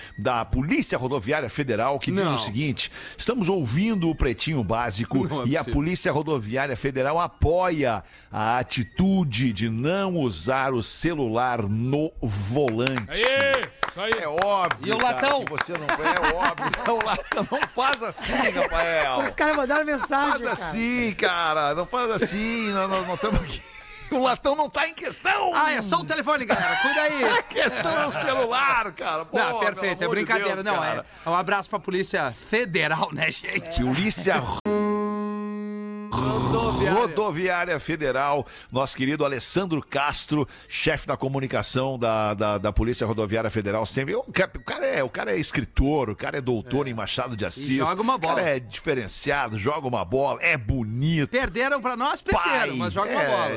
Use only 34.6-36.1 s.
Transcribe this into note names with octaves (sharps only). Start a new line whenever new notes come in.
G#3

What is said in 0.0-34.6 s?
da Polícia Rodoviária Federal que diz Não. o seguinte: estamos ouvindo o Pretinho Básico é e a. Polícia Rodoviária Federal apoia a atitude de não usar o celular no volante. Aê, isso aí. É óbvio. E o cara, latão? você não é óbvio. o latão não faz assim, Rafael. Os caras mandaram Não mensagem, faz cara. assim, cara. Não faz assim. Nós estamos aqui. O latão não tá em questão. ah, é só o telefone, galera. Cuida aí. A questão é o celular, cara. Pô, Não, perfeito, é amor de brincadeira. Deus, não, cara. é, é um abraço pra Polícia Federal, né, gente? Polícia